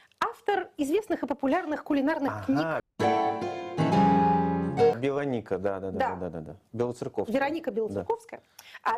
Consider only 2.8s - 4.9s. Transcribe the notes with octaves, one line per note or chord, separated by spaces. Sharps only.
A3 E4 A4 D5 F#5 G5
F4 C5
A#2 D#3 E3 C#4 E4 A4
F2 C#3 F3 G3 G#5
A#4 C5 D#5 F#5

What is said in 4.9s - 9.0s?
Белоника, да, да, да, да, да, да, Белоцерковская. Вероника Белоцерковская. Да. А